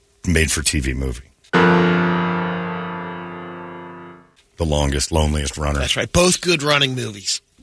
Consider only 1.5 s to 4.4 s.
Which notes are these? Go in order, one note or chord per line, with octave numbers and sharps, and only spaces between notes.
G1 F2 F3 A4 A#4 F#6